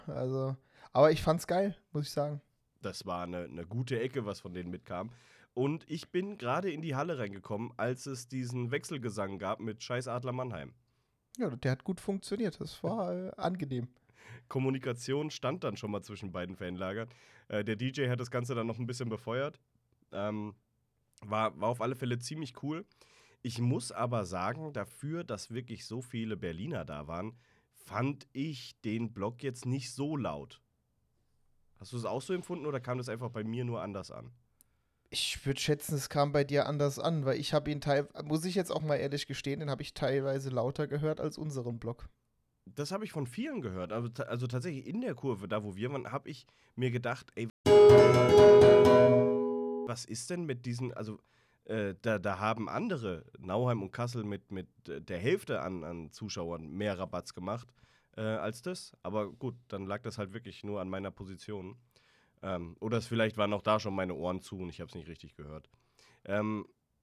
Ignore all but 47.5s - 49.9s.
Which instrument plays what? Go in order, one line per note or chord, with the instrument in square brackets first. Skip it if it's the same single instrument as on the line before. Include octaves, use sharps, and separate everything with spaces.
[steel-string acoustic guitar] B2 G#4
B2
A4
B2
G#4
B2
B2
B2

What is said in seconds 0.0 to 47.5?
Also, aber ich fand's geil, muss ich sagen. Das war eine, eine gute Ecke, was von denen mitkam. Und ich bin gerade in die Halle reingekommen, als es diesen Wechselgesang gab mit Scheiß Adler Mannheim. Ja, der hat gut funktioniert. Das war äh, angenehm. Kommunikation stand dann schon mal zwischen beiden Fanlagern. Äh, der DJ hat das Ganze dann noch ein bisschen befeuert. Ähm, war, war auf alle Fälle ziemlich cool. Ich muss aber sagen, dafür, dass wirklich so viele Berliner da waren, fand ich den Block jetzt nicht so laut. Hast du es auch so empfunden oder kam das einfach bei mir nur anders an? Ich würde schätzen, es kam bei dir anders an, weil ich habe ihn teil, muss ich jetzt auch mal ehrlich gestehen, den habe ich teilweise lauter gehört als unseren Block. Das habe ich von vielen gehört. Also, also tatsächlich in der Kurve, da wo wir waren, habe ich mir gedacht, ey,